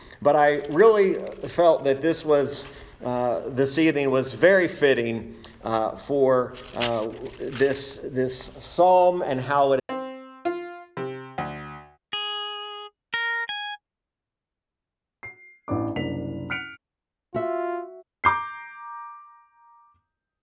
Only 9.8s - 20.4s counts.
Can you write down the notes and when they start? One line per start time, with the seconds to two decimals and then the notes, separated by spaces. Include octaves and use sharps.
9.89 C4
10.45 F4
10.97 C3
11.38 D2
12.13 G#4
13.14 A#4
13.49 G#5
15.23 C7
15.68 A1 E3 D4 D6
15.96 F#1 C2 D4 B6 F7
16.50 F6 F#6 B6 C#7 D7 F7
17.34 F4 F#4 E5
18.24 A#5 D6 G6 C7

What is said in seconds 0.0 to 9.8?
But I really felt that this was, uh, this evening was very fitting uh, for uh, this, this psalm and how it